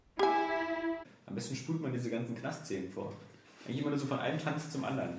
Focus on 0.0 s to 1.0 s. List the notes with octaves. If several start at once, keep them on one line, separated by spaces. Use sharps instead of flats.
E4 G4 G#5